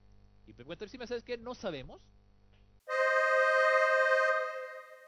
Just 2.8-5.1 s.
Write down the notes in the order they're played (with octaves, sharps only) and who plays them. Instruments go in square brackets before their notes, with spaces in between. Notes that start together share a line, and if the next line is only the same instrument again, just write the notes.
[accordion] C5 D#5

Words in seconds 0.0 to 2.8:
Y si me sabes que no sabemos.